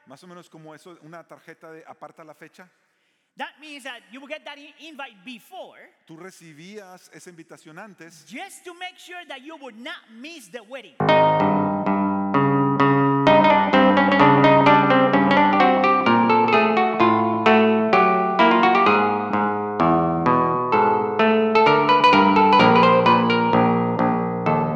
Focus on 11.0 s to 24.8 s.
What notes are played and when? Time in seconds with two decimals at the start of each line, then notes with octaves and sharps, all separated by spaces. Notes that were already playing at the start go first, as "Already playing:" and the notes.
Already playing: G#1
11.09 D#4
11.40 G2
11.86 G2
12.34 C#3
12.80 C#3
13.27 G2 D#4
13.44 D#4
13.50 D4
13.73 G2 C4
13.97 C#4
14.12 C#4
14.20 C#3 D4
14.44 D#4
14.66 G3 D4
14.90 C4
15.13 G2 C#4
15.31 C#4
15.37 D4
15.53 G4
15.60 C4 F#4
15.84 G4
16.06 A#2 A#4
16.30 A4
16.48 A4
16.53 A3 G#4
16.77 F#4
17.00 A2 F4
17.46 A3 F#4
17.93 F#3 G4
18.39 A#3 E4
18.51 F4
18.63 F#4
18.75 G4
18.86 G#2 G#4
19.33 G#2
19.80 E2
20.26 B2
20.72 G#2 A4
21.19 A3
21.55 A4
21.66 D3 A#4
21.89 B4
22.04 B4
22.13 G2 A#4
22.36 A4
22.53 B4
22.59 A#1 A#4
22.76 B4
22.83 C5
23.06 A#2 B4
23.30 A#4
23.53 A#1
23.99 A#1
24.46 D#2 A4